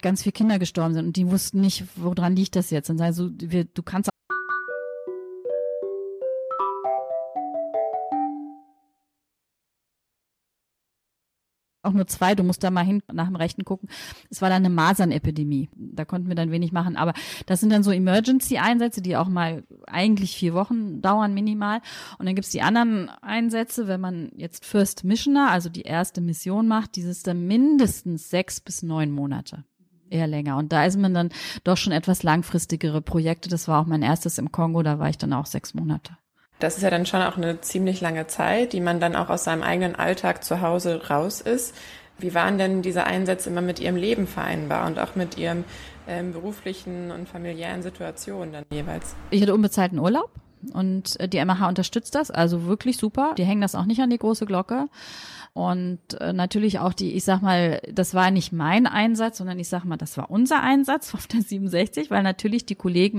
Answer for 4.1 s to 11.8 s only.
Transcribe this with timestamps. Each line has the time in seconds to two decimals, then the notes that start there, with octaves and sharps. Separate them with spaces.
4.30 F#4 D6 F#6
4.49 D6 F#6
4.68 B4 D5
5.07 F#4
5.45 B4 D5
5.82 G4
6.21 C5
6.51 E6
6.59 G4 B5 D6
6.84 E5 G5
6.98 C5
7.10 E5
7.35 D4 F#5
7.54 E5
7.74 A4 D5 E5 G5
7.93 F#5
8.11 D4 G5